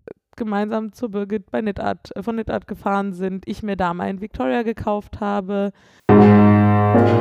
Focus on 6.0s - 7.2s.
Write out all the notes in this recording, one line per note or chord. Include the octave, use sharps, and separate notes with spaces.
G#2
A#2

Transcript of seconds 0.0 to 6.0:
gemeinsam zur Birgit bei Knitart, äh, von Knitart gefahren sind, ich mir da mein Victoria gekauft habe,